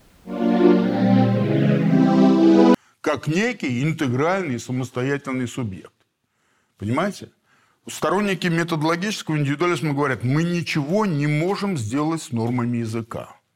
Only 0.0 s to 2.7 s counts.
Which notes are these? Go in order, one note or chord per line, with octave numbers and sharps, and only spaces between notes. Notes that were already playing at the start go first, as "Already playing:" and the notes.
F#3 A#3 D4 F4
A#2 G3 C4
C#3 E3 G#3
G3 C4 E4 G4
G3 B3 E4 G#4 B4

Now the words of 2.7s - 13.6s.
как некий интегральный самостоятельный субъект. Понимаете? Сторонники методологического индивидуализма говорят, мы ничего не можем сделать с нормами языка.